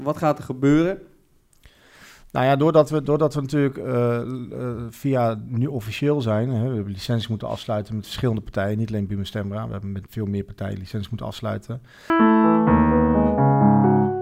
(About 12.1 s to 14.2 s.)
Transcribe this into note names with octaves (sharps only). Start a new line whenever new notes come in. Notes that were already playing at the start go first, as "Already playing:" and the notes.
Already playing: E4
A3
E3
D#2
B3
G#3
C#3
G#2
F#4